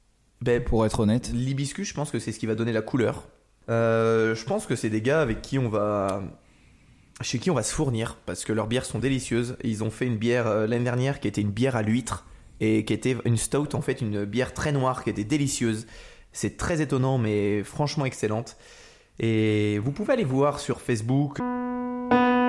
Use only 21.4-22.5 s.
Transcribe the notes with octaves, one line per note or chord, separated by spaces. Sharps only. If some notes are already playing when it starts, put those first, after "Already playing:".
Already playing: B3
B3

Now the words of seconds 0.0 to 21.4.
ben, pour être honnête. l'hibiscus, je pense que c'est ce qui va donner la couleur. Euh, je pense que c'est des gars avec qui on va. chez qui on va se fournir, parce que leurs bières sont délicieuses. Ils ont fait une bière euh, l'année dernière qui était une bière à l'huître, et qui était une stout, en fait, une bière très noire qui était délicieuse. C'est très étonnant, mais franchement excellente. Et vous pouvez aller voir sur Facebook.